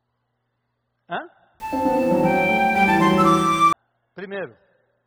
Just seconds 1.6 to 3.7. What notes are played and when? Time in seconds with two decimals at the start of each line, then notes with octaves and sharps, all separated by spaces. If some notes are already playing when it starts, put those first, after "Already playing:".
Already playing: A5
1.72 C4
1.85 B3
1.98 E3
2.11 F#3
2.23 F#3 G5
2.49 A3
2.75 G3 G5
2.87 E3 A5
3.00 F#3 C6
3.12 E3 E6
3.25 D6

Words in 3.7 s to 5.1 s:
Primeiro,